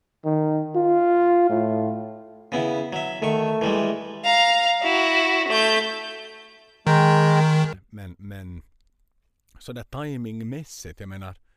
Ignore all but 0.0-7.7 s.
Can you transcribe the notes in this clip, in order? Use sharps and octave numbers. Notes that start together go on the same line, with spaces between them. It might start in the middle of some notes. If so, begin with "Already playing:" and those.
D#3
F4
A2
C#3 B3 E4
F#3 E5
D#3 A3 C#6
E3 G3 G#3
F5 A#5
E4 F#4
A3 G6
D#3 G#3 G5 A#5